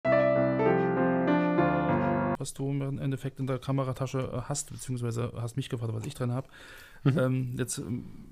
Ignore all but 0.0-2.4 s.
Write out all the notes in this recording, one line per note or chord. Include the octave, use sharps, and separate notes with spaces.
C2 E5
D5
E5
C2
A4
F3 G4
F3 C4
F3 D4
D2 F4
G1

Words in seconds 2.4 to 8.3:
was du im Endeffekt in der Kameratasche äh, hast, beziehungsweise hast mich gefragt, was ich drin habe. Mhm. Ähm, jetzt ähm,